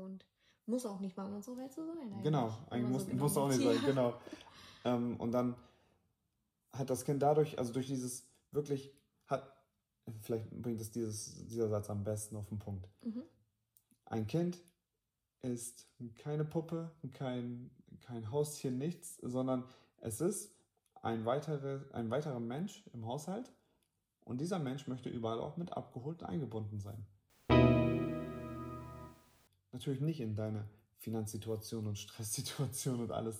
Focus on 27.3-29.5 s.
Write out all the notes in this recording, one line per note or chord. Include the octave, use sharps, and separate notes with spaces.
D#2 B2 E4 D#5 D#6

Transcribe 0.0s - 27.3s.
Und muss auch nicht mal in unserer Welt so sein. Eigentlich. Genau, eigentlich muss, so genau muss auch nicht sein, genau. ähm, und dann hat das Kind dadurch, also durch dieses wirklich, hat, vielleicht bringt es dieses, dieser Satz am besten auf den Punkt. Mhm. Ein Kind ist keine Puppe, kein, kein Haustier, nichts, sondern es ist ein, weitere, ein weiterer Mensch im Haushalt und dieser Mensch möchte überall auch mit abgeholt und eingebunden sein.